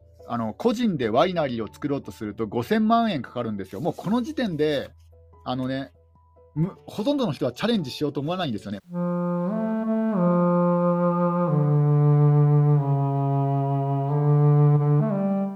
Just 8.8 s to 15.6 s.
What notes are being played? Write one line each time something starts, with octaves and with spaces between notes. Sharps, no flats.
F3
A3
A3
F3
D3
C#3
D3
D3
A3
G3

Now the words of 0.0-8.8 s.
あの個人でワイナリーを作ろうとすると5000万円かかるんですよ。もうこの時点であのねほとんどの人はチャレンジしようと思わないんですよね。